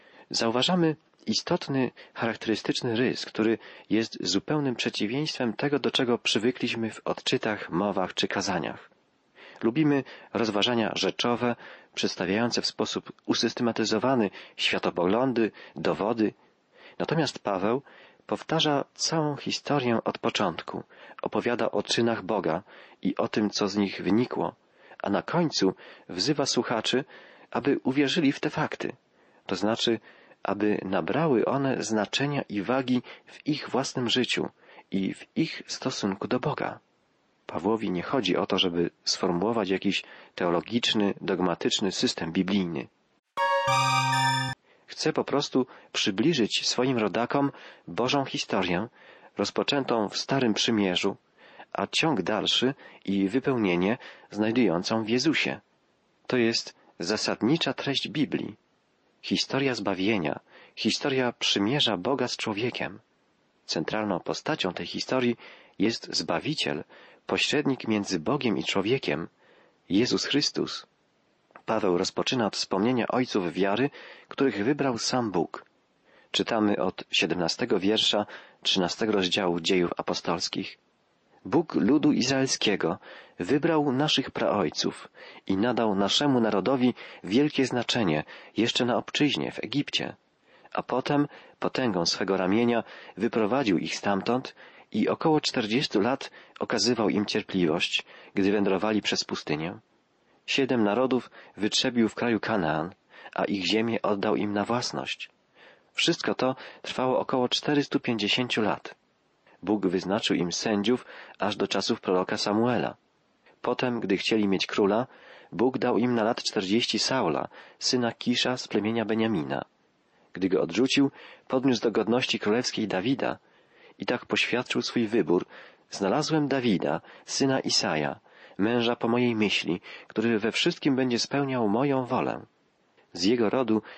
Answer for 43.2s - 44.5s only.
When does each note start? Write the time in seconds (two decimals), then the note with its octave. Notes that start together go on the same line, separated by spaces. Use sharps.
43.37 C#5 A#5
43.67 C3 G5 D6 D#6
44.12 A6